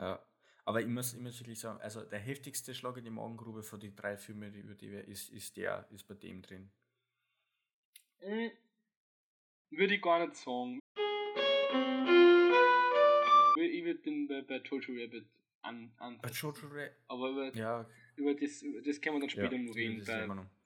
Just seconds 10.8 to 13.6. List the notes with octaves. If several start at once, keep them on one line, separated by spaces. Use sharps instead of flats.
G#4
C#5
C4
F4
B4
D5
D6